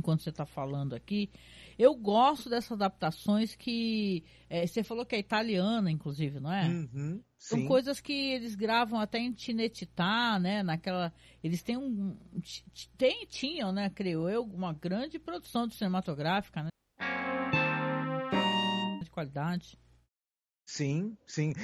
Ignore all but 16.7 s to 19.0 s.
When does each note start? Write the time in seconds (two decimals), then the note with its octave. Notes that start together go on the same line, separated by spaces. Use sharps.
17.00 F#2 A#3 C4 C#4
17.53 D#3 G3 A#3 A5
18.32 A#2 F#3 G3 D4 D#4 A#5